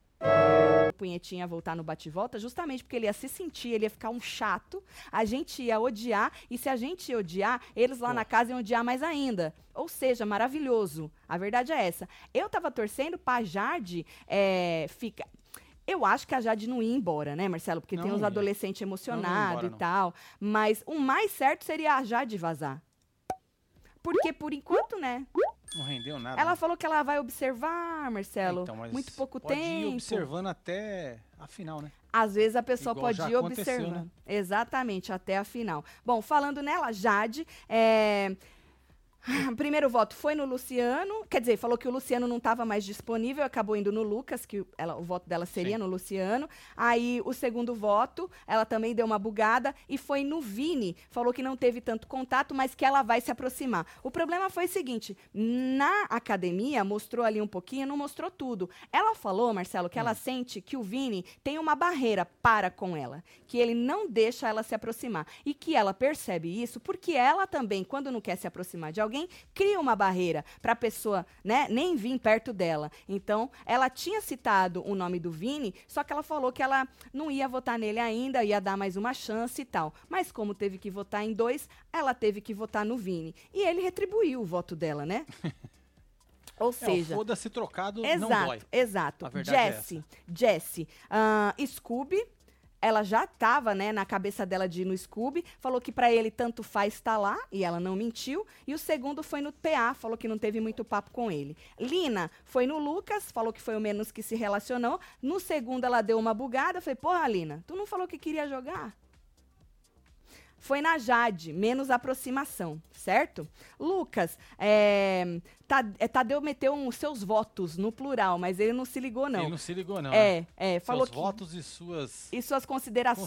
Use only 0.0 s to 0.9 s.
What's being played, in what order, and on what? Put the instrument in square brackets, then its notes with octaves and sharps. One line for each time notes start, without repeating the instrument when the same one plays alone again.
[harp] G#1 [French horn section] D3 E3 [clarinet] C#5 [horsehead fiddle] E5